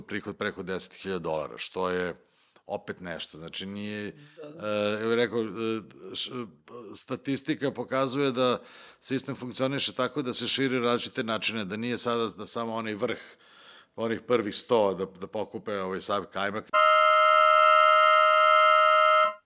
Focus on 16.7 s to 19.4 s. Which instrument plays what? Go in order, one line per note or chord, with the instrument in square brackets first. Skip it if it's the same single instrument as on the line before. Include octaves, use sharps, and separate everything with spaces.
[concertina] D#5 C6 E6 F6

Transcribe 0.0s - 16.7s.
prihod preko 10.000 dolara, što je opet nešto. Znači, nije, da. e, rekao, e, š, statistika pokazuje da sistem funkcioniše tako da se širi različite načine, da nije sada da samo onaj vrh onih prvih 100 da, da pokupe ovaj sav kajmak,